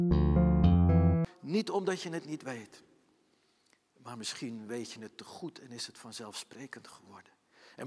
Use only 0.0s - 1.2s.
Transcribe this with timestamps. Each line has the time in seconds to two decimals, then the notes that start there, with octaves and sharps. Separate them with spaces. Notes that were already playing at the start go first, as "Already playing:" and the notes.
Already playing: F3
0.11 D2
0.36 F3
0.63 F2
0.89 E3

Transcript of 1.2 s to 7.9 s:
niet omdat je het niet weet, maar misschien weet je het te goed en is het vanzelfsprekend geworden. En